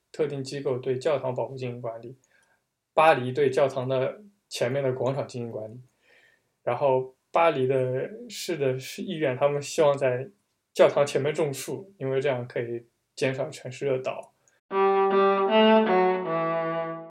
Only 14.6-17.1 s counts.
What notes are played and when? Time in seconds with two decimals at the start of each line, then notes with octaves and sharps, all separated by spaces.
14.72 G3
15.11 G3
15.49 A3
15.88 F#3
16.26 E3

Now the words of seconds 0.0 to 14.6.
特定机构对教堂保护进行管理，巴黎对教堂的前面的广场进行管理，然后巴黎的市的市议员他们希望在教堂前面种树，因为这样可以减少城市热岛，